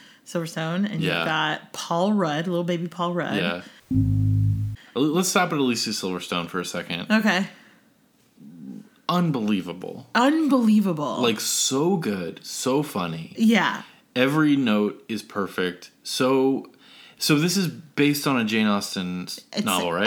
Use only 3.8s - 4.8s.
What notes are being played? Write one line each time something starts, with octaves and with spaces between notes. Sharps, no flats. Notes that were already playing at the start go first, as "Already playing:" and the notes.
G#1 C4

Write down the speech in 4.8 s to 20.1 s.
Let's stop at Alicia Silverstone for a second. Okay. unbelievable. Unbelievable. Like so good, so funny. yeah. Every note is perfect. So so this is based on a Jane Austen It's novel, right?